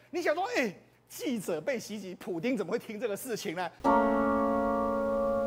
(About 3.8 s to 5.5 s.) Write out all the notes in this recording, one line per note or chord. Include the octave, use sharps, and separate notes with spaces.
A3 A#3 C#4